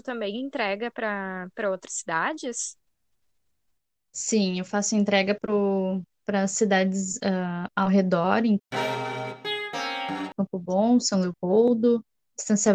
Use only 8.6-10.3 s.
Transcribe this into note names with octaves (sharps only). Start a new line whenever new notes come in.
B2 G#3 A#4
G#4
A#3 C4 C#4
F#2